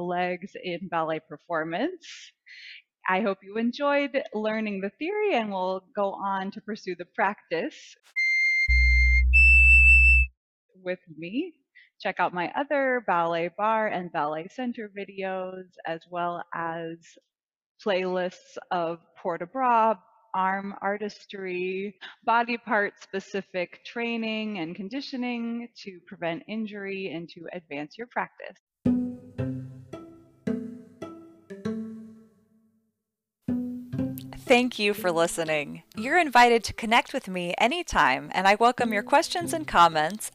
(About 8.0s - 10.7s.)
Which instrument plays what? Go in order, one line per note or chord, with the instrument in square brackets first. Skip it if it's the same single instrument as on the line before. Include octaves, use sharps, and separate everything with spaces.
[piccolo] C7
[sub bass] B1 [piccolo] C7
[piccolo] E7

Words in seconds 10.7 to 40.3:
with me. Check out my other ballet barre and ballet center videos, as well as playlists of port de bras, arm artistry, body part specific training and conditioning to prevent injury and to advance your practice. Thank you for listening. You're invited to connect with me anytime, and I welcome your questions and comments